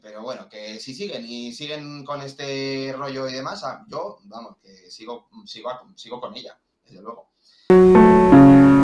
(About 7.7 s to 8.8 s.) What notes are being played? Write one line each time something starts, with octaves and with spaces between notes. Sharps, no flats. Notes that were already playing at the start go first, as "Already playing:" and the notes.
Already playing: F#3
A3
C#3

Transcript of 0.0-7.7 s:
Pero bueno, que si siguen y siguen con este rollo y demás, ah, yo, vamos, que sigo, sigo, sigo con ella, desde luego.